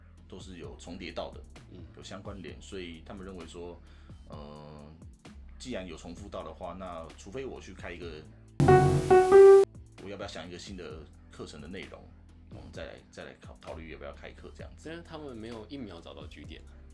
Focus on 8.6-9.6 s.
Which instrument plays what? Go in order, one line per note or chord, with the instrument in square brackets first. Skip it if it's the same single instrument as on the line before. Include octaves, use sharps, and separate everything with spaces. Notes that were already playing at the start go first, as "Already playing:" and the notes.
Already playing: [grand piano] F#1 F2 D3
F#4
F#4
G4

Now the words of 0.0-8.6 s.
都是有重叠到的，嗯，有相关联，所以他们认为说，呃，既然有重复到的话，那除非我去开一个，